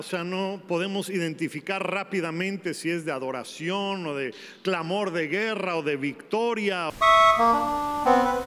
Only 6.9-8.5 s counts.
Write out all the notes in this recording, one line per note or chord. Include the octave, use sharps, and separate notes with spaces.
E5 C#6 D#6
A#3
D4
B3 C4
B4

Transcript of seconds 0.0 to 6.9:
sea, no podemos identificar rápidamente si es de adoración o de clamor de guerra o de victoria